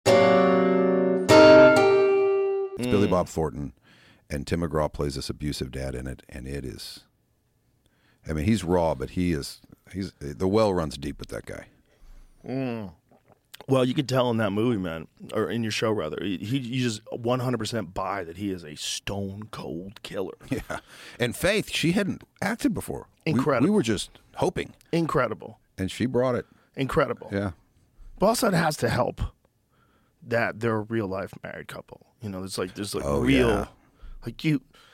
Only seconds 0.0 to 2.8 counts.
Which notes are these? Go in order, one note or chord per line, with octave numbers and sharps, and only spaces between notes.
C3 F#3 A#3 D4
C3 D#4 A4 A#4 F5
G4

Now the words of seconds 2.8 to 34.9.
It's Billy mm. Bob Thornton, and Tim McGraw plays this abusive dad in it, and it is. I mean, he's raw, but he is. He's the well runs deep with that guy. Mm. Well, you can tell in that movie, man, or in your show rather. He, he you just 100% buy that he is a stone cold killer. Yeah, and Faith, she hadn't acted before. We- Incredible. we were just hoping, Incredible. and she brought it. Incredible. Yeah. But also it has to help that they're a real life married couple. You know, there's like there's like Oh, real yeah. like you